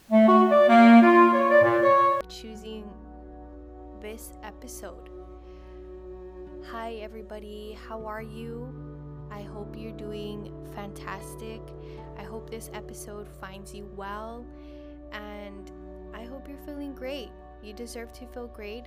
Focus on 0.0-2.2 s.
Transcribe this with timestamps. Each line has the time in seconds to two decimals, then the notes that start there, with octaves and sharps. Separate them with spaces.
0.11 A3
0.28 F#4
0.51 D5
0.68 A#3
1.03 F4
1.32 C#5
1.50 D5
1.62 A#2
1.82 C#5